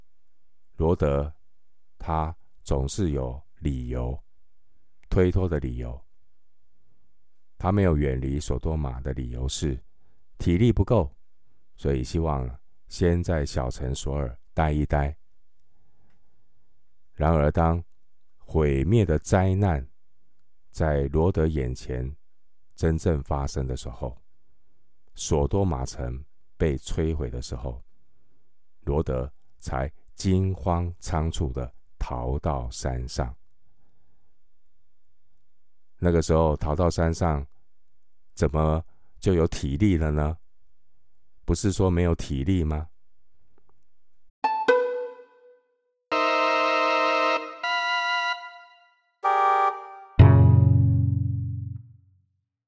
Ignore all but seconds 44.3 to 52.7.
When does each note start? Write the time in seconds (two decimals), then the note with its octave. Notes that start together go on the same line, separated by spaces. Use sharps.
44.44 A5
44.68 B4
46.12 D#4 A#4 C5 E5
47.64 F5 B5
49.24 G4 G#4 A#4 D5
50.19 F#2 A#2 C#3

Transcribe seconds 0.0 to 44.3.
罗德他总是有理由推脱的理由。他没有远离所多玛的理由是体力不够，所以希望。先在小城索尔待一待。然而，当毁灭的灾难在罗德眼前真正发生的时候，所多玛城被摧毁的时候，罗德才惊慌仓促的逃到山上。那个时候逃到山上，怎么就有体力了呢？不是说没有体力吗？